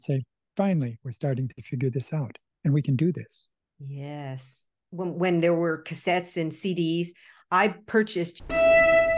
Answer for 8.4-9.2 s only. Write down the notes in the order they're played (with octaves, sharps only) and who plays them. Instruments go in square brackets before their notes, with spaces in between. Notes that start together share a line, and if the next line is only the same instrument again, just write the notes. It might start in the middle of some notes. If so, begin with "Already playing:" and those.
[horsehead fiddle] E5